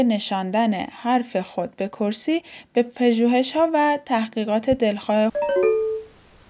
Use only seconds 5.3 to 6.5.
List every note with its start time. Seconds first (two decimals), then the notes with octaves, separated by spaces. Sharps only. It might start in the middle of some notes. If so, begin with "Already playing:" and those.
5.35 D5
5.42 A#5
5.49 C#5
5.56 F#4
5.63 A4